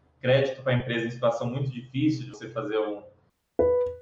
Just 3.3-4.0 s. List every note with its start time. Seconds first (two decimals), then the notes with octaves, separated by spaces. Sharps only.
3.59 B4